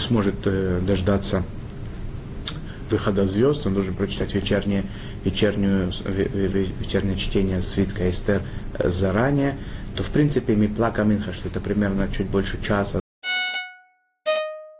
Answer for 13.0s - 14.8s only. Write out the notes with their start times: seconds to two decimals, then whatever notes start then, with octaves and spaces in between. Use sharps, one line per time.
13.24 F#5
14.27 D#5